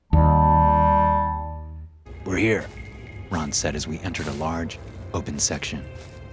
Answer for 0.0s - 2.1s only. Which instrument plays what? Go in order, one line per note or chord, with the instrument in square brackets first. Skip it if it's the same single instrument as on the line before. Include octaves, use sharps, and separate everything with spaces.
[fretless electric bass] D#2 [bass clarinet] G3 [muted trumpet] A5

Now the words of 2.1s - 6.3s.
We're here, Ron said as we entered a large, open section.